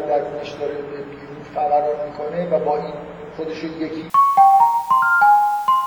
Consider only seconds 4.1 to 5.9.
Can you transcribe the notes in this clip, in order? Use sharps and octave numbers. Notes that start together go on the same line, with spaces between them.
C#6
G5
A#5
C6
F6
G#5
C6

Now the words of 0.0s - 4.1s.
درونش داره به بیرون فوران می‌کنه و با این خودش رو یکی